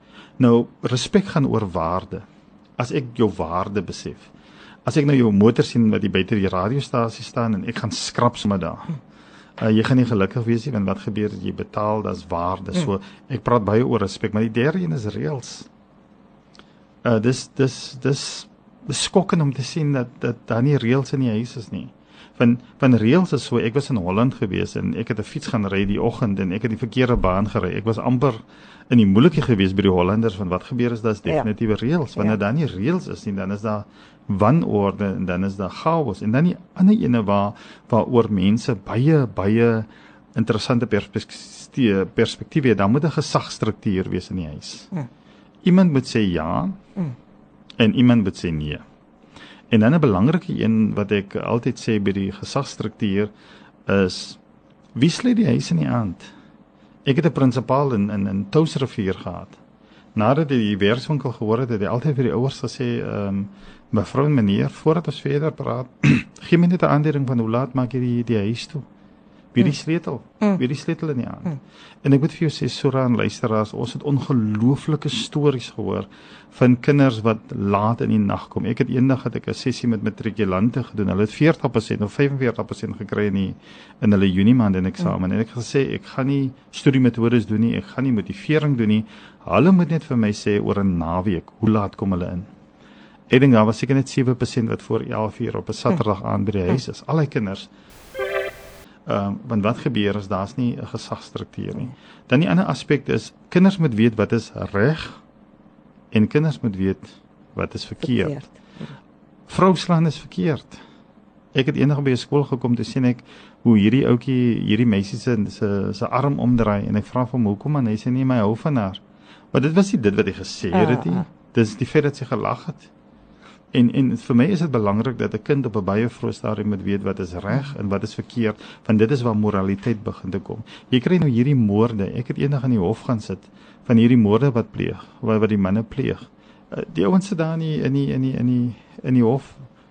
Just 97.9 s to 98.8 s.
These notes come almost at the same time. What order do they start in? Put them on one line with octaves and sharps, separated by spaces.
C5 G4 D5 E5